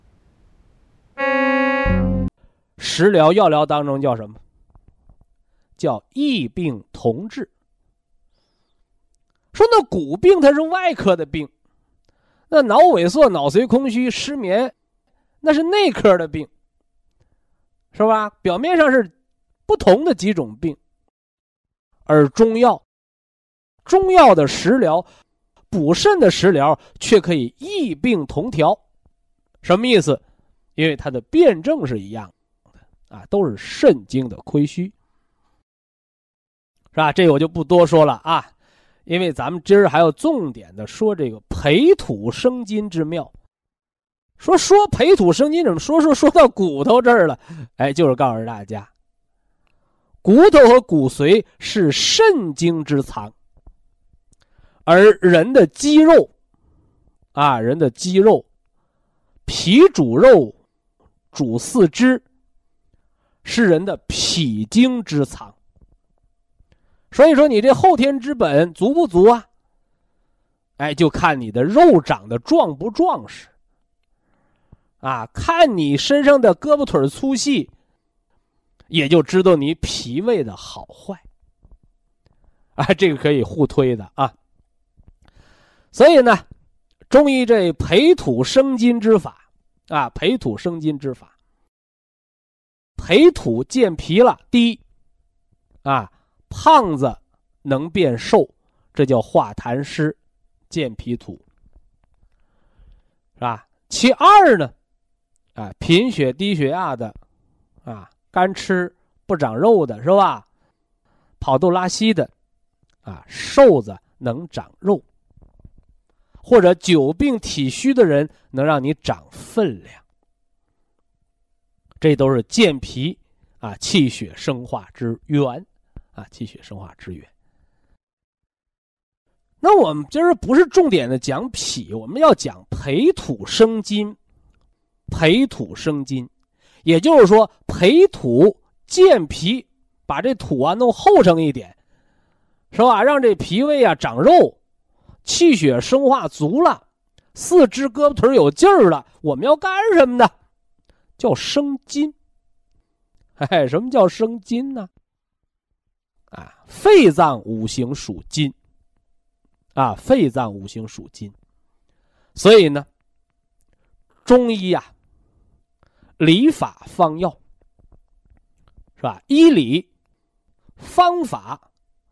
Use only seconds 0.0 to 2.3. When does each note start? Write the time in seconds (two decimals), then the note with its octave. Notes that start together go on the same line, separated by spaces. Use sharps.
1.19 C4 C#4 C5
1.85 F#1 F#2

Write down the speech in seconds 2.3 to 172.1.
食疗药疗当中叫什么？叫异病同治。说那骨病它是外科的病，那脑萎缩、脑髓空虚、失眠，那是内科的病。是吧？表面上是不同的几种病，而中药、中药的食疗、补肾的食疗却可以异病同调。什么意思？因为它的辩证是一样的啊，都是肾经的亏虚，是吧？这个我就不多说了啊，因为咱们今儿还要重点的说这个培土生金之妙。说说培土生金怎么说说说到骨头这儿了？哎，就是告诉大家，骨头和骨髓是肾精之藏，而人的肌肉，啊，人的肌肉，脾主肉，主四肢，是人的脾经之藏。所以说，你这后天之本足不足啊？哎，就看你的肉长得壮不壮实。啊，看你身上的胳膊腿粗细，也就知道你脾胃的好坏。啊，这个可以互推的啊。所以呢，中医这培土生金之法啊，培土生金之法，培土健脾了。第一，啊，胖子能变瘦，这叫化痰湿，健脾土，是吧？其二呢？啊，贫血低血压的，啊，干吃不长肉的是吧？跑肚拉稀的，啊，瘦子能长肉，或者久病体虚的人能让你长分量，这都是健脾啊、气血生化之源，啊，气血生化之源。那我们今儿不是重点的讲脾，我们要讲培土生金。培土生金，也就是说培土健脾，把这土啊弄厚成一点，是吧？让这脾胃啊长肉，气血生化足了，四肢胳膊腿有劲儿了。我们要干什么呢？叫生津。哎，什么叫生津呢？啊，肺脏五行属金，啊，肺脏五行属金，所以呢，中医呀。理法方药，是吧？医理方法，